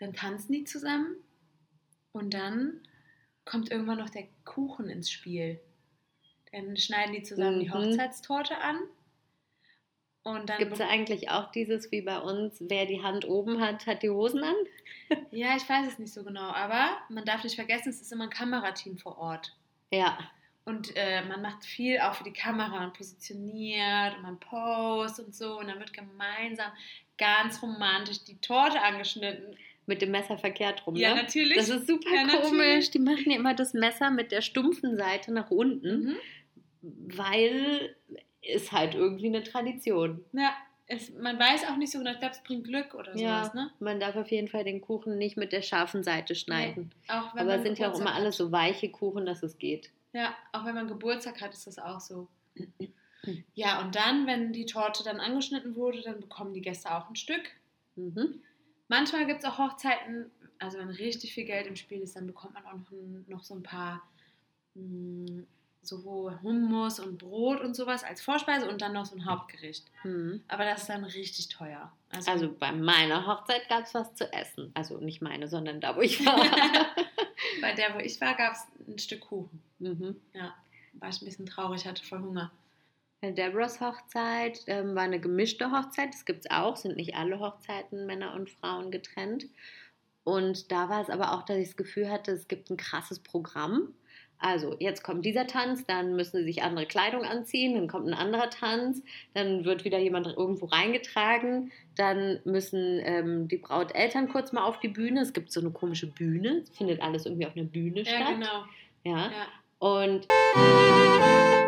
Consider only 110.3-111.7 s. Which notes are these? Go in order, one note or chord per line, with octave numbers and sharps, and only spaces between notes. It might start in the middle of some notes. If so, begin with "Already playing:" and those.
Already playing: A4 C5
C3 E3 G3 B3 G4 B4
D#3 F#3 B3
E3 A3 C4 A4 C5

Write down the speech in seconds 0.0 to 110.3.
dann tanzen die zusammen und dann kommt irgendwann noch der Kuchen ins Spiel. Dann schneiden die zusammen die Mhm. Hochzeitstorte an. Und dann Gibt es eigentlich auch dieses wie bei uns, wer die Hand oben hat, hat die Hosen an? Ja, ich weiß es nicht so genau, aber man darf nicht vergessen, es ist immer ein Kamerateam vor Ort. Ja. Und äh, man macht viel auch für die Kamera und positioniert und man post und so. Und dann wird gemeinsam ganz romantisch die Torte angeschnitten. Mit dem Messer verkehrt rum, Ja, ne? natürlich. Das ist super Ja, natürlich. komisch. Die machen ja immer das Messer mit der stumpfen Seite nach unten, Mhm. weil ist halt irgendwie eine Tradition. Ja, es, man weiß auch nicht so genau, ich glaube, es bringt Glück oder Ja, sowas, ne? man darf auf jeden Fall den Kuchen nicht mit der scharfen Seite schneiden. Auch wenn Aber es sind ja auch immer alles so weiche Kuchen, dass es geht. Ja, auch wenn man Geburtstag hat, ist das auch so. Ja, und dann, wenn die Torte dann angeschnitten wurde, dann bekommen die Gäste auch ein Stück. Mhm. Manchmal gibt es auch Hochzeiten, also wenn richtig viel Geld im Spiel ist, dann bekommt man auch noch, noch so ein paar mh, so Hummus und Brot und sowas als Vorspeise und dann noch so ein Hauptgericht. Mhm. Aber das ist dann richtig teuer. Also bei meiner Hochzeit gab es was zu essen. Also nicht meine, sondern da, wo ich war. bei der, wo ich war, gab es ein Stück Kuchen. mhm. Ja, war ich ein bisschen traurig, hatte voll Hunger. Bei Debras Hochzeit ähm, war eine gemischte Hochzeit. Das gibt es auch, sind nicht alle Hochzeiten Männer und Frauen getrennt. Und da war es aber auch, dass ich das Gefühl hatte, es gibt ein krasses Programm. Also jetzt kommt dieser Tanz, dann müssen sie sich andere Kleidung anziehen, dann kommt ein anderer Tanz, dann wird wieder jemand irgendwo reingetragen, dann müssen ähm, die Brauteltern kurz mal auf die Bühne. Es gibt so eine komische Bühne, es findet alles irgendwie auf einer Bühne statt. Ja, genau. Ja. Ja. Und